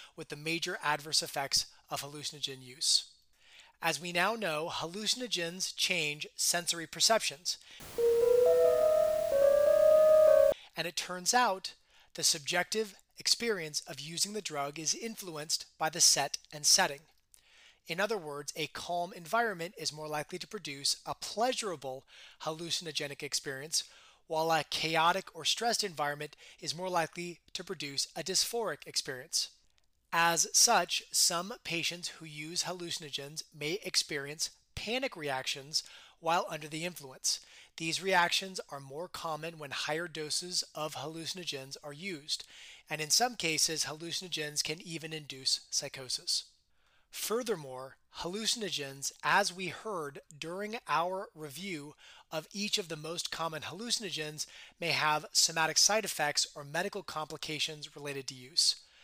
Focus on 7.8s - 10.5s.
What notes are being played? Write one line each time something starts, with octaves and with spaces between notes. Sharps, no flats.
A#4
B4
E5
D#5
E5
C#5
D5
D#5
D#5
D5
C#5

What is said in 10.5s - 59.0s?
and it turns out the subjective experience of using the drug is influenced by the set and setting. In other words, a calm environment is more likely to produce a pleasurable hallucinogenic experience, while a chaotic or stressed environment is more likely to produce a dysphoric experience. As such, some patients who use hallucinogens may experience panic reactions while under the influence. These reactions are more common when higher doses of hallucinogens are used, and in some cases, hallucinogens can even induce psychosis. Furthermore, hallucinogens, as we heard during our review of each of the most common hallucinogens, may have somatic side effects or medical complications related to use.